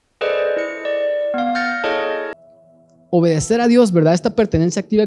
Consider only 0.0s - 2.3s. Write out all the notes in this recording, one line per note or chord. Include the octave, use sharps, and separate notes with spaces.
G#4 A4 B4 C5 D5 D#5
E4 C#7
D5
B3 F5
F6 G6 A6 A#6 C#7
E4 G#4 A4 C#5 D#5 A5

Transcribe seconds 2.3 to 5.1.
obedecer a Dios, ¿verdad? Esta pertenencia activa